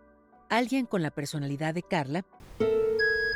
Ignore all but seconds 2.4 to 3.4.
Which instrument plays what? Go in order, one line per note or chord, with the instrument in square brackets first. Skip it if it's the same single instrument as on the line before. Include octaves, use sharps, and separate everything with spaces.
[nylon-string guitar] A4 A#4 E5
[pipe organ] G#6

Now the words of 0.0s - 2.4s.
Alguien con la personalidad de Carla